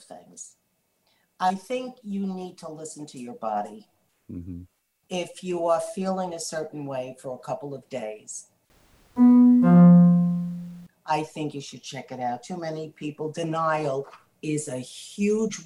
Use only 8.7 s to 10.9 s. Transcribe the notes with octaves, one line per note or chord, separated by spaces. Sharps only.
B3
F3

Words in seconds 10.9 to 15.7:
I think you should check it out. Too many people, denial is a huge